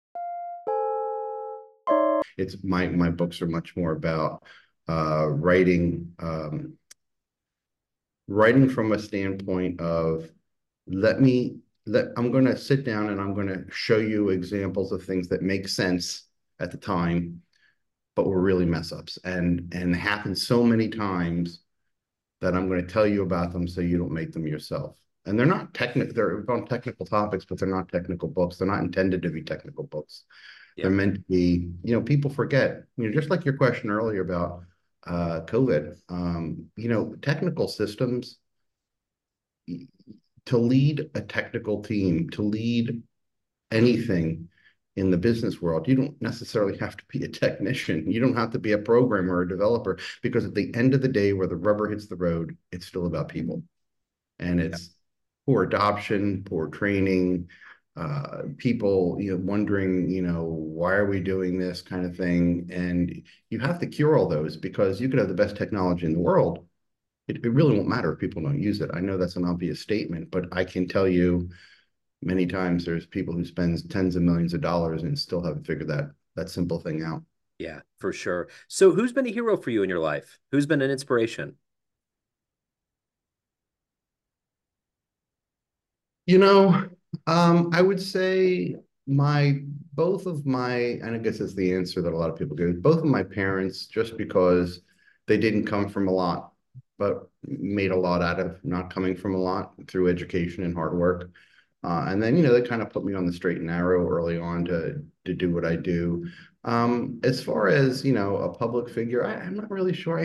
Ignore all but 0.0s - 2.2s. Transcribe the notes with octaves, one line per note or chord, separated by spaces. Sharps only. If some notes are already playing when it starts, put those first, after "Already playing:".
F5
A4 C5 G#5
D#4 C#5 D5 E5 C6